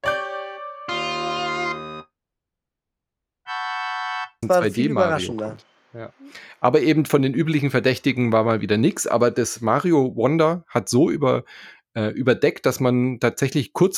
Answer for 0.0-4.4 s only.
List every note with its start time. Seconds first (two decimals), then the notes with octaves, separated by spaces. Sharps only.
0.04 G4 C#5 D5 G6
0.89 D#2 F4 D#6
3.47 F#5 A5 B5 C#6 E6 G6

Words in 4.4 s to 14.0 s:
ein 2D Mario. Ja. Aber eben von den üblichen Verdächtigen war mal wieder nix. Aber das Mario Wonder hat so über äh, überdeckt, dass man tatsächlich kurz